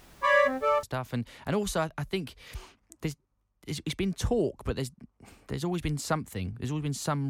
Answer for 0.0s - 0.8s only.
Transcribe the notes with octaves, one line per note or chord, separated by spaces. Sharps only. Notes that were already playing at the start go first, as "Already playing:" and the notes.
C#5 D5 B5
C4
A4 D5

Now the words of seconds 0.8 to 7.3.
stuff. And and also I, I think there's it's, it's been talk, but there's there's always been something. There's always been some